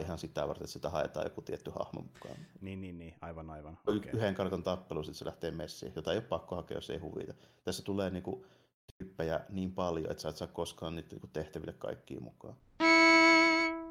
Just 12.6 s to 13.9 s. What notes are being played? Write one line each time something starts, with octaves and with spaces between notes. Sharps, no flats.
E4 C#7